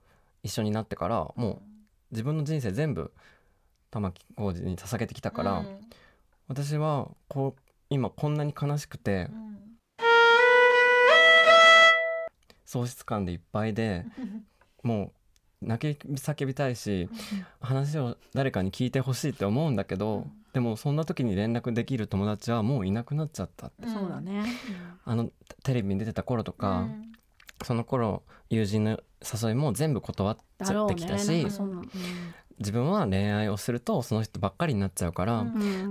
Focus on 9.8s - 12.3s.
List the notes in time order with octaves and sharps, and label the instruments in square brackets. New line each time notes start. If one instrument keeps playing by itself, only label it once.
[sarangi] A#4
B4
B4
E5
E5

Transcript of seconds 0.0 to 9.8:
一緒になってからもう自分の人生全部玉置浩二に捧げてきたから、うん。私はこう今こんなに悲しくてうん